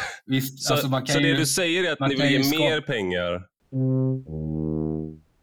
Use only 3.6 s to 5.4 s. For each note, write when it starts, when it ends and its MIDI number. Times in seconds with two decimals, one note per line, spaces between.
3.73 4.12 48
4.27 5.11 39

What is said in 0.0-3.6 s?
Visst, så, alltså så det du säger är att ni vill ge mer pengar